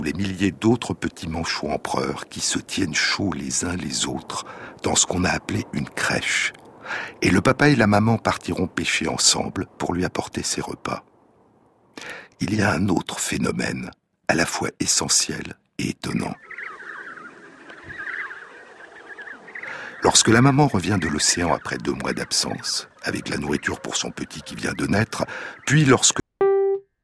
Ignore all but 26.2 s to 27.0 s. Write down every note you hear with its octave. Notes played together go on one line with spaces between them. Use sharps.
G4